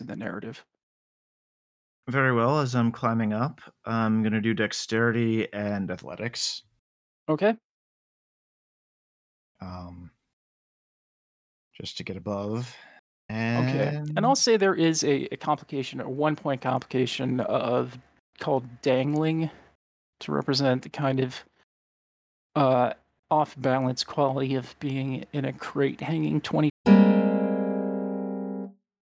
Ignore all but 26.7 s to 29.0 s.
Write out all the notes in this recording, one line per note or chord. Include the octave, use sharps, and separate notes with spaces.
G3 G#3 A#3 C4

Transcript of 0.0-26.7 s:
in the narrative. very well. As I'm climbing up, I'm going to do dexterity and athletics. Okay. Um, just to get above. Okay. And, And I'll say there is a, a complication, a one point complication of called dangling to represent the kind of uh, off balance quality of being in a crate hanging 20